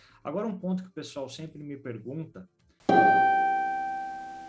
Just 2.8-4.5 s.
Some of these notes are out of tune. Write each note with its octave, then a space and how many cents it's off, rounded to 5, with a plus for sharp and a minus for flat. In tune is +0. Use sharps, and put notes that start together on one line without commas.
G5 -10